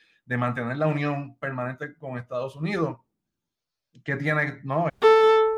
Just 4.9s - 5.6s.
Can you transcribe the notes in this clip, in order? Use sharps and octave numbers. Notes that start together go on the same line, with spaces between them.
A4